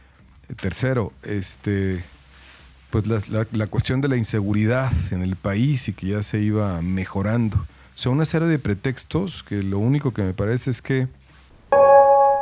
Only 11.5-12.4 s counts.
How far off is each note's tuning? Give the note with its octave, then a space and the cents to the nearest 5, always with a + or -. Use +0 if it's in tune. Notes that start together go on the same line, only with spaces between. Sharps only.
C#5 +0 G#5 +0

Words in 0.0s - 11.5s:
Tercero, este, pues la, la, cuestión de la inseguridad en el país y que ya se iba mejorando. O sea, una serie de pretextos que lo único que me parece es que